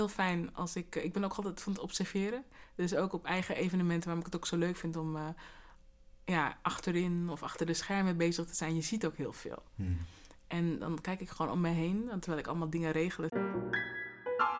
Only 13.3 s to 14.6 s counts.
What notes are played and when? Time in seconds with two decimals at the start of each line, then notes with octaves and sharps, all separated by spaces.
13.32 G3 A#3
13.54 B1
13.73 G#6 B6
14.26 B4
14.39 G#5 A5 C6 D6 E6 F6